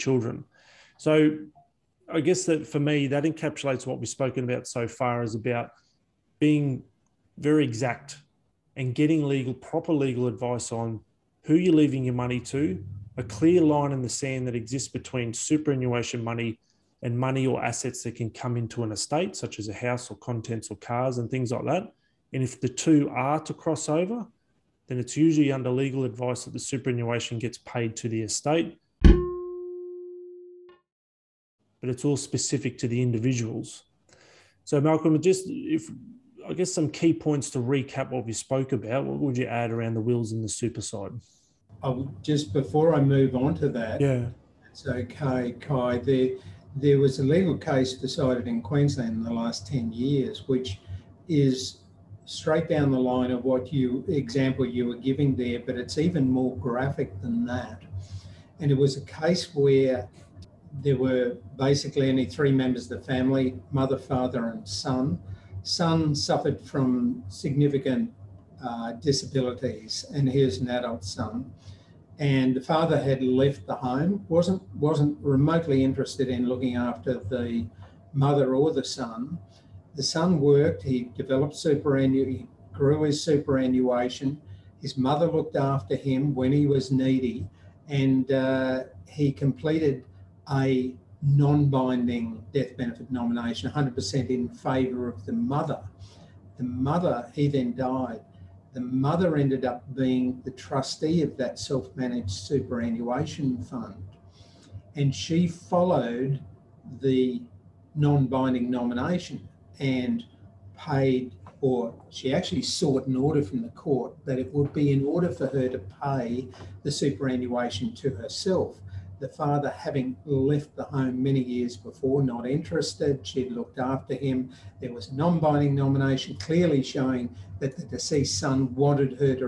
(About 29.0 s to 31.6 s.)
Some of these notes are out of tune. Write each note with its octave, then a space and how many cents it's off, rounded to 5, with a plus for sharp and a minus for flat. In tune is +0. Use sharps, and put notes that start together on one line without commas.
F4 +35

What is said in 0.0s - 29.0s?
children. So I guess that for me, that encapsulates what we've spoken about so far is about being very exact and getting legal, proper legal advice on who you're leaving your money to, a clear line in the sand that exists between superannuation money and money or assets that can come into an estate, such as a house or contents or cars and things like that. And if the two are to cross over, then it's usually under legal advice that the superannuation gets paid to the estate,